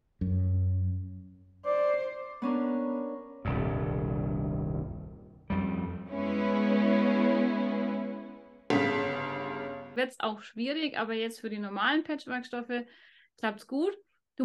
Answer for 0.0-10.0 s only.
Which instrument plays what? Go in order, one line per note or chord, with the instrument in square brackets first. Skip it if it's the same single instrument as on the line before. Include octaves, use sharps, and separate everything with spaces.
[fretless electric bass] F#2
[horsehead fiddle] C5 [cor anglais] D5
[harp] B3 C#4 D4 A#4
[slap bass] D#1 C2 G2
F2 G3
[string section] G#3 B3 C#4 E4
[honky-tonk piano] G1 C#3 B6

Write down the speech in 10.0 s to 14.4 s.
wird es auch schwierig, aber jetzt für die normalen Patchwork-Stoffe klappt es gut. Du